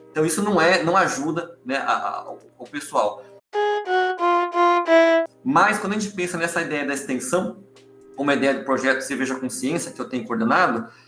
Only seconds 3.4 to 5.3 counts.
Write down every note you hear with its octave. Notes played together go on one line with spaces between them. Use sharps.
G#4
F#4
F4
F4
E4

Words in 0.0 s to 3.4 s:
Então isso não é, não ajuda né, a, a, o pessoal.